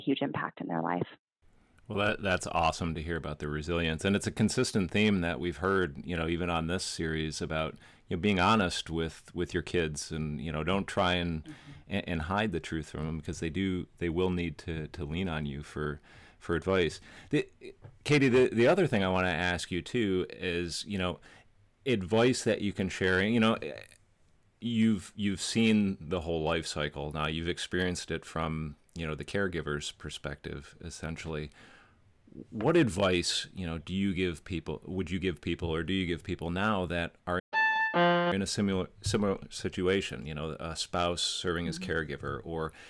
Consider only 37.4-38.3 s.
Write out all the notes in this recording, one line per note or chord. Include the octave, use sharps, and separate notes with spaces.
A5
F3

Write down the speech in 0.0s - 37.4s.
huge impact in their life. Well, that, that's awesome to hear about the resilience, and it's a consistent theme that we've heard, you know, even on this series about you know being honest with with your kids, and you know, don't try and mm-hmm. and, hide the truth from them because they do they will need to to lean on you for for advice. The, Katie, the the other thing I want to ask you too is you know advice that you can share. You know, you've you've seen the whole life cycle now. You've experienced it from you know the caregiver's perspective, essentially what advice you know do you give people would you give people or do you give people now that are